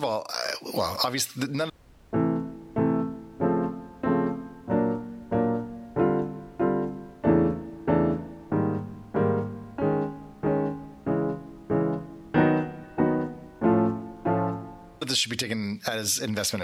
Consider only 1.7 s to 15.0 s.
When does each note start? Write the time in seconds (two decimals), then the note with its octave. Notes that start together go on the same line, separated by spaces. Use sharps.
2.13 C3 E3 A3
2.76 C3 E3 A3
3.40 C#3 F3 A3 C4
4.03 C#3 F3 A3 C4
4.68 A#2 F#3 A#3 D4
5.31 A#2 F#3 A#3 D4
5.96 D3 G3 C4 F4
6.59 D3 G3 C4 F4
7.24 E2 C#3 E3 A3 D4
7.87 E2 C#3 E3 A3 D4
8.52 G#2 D#3 G3 A#3
9.14 G#2 D#3 G3 A#3
9.78 D#3 G#3 C#4
10.43 D#3 G#3 C#4
11.06 C#3 E3 G#3
11.70 C#3 E3 G#3
12.34 D#3 F#3 B3 D#4 F#4
12.98 D#3 F#3 B3 D#4 F#4
13.61 A2 F3 A3 C#4 F4
14.25 A2 F3 A3 C#4 F4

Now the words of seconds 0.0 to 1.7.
all, uh, well, obviously, none